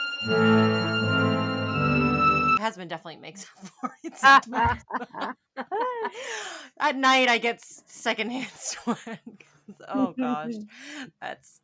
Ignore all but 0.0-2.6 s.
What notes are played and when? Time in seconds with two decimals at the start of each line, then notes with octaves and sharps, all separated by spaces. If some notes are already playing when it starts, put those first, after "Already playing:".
Already playing: F6
0.27 A2 E3 A3
1.00 G#2 E3 A3 C4
1.72 D#2 D3 G3 B3 E6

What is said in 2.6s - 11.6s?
husband definitely makes up for it. sometimes. At night, I get secondhand sweat. oh gosh, that's